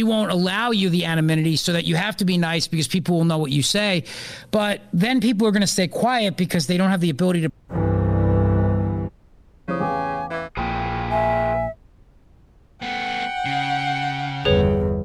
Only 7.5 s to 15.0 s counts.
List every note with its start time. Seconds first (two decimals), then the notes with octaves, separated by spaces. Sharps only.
7.70 G1 C2 G2 E3
9.68 F1 C#3 E4 C5 D#6
9.80 A1 E2 B4 F5 G5 G#5 D6
10.30 E3
10.57 A#1 A#2 G#4 B4 G5
11.11 E5 G#5
12.82 A3 B3 F#5 G5
13.45 C#3
14.45 G1 E2 G#4 B4 C#5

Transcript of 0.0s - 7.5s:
won't allow you the anonymity so that you have to be nice because people will know what you say. But then people are going to stay quiet because they don't have the ability to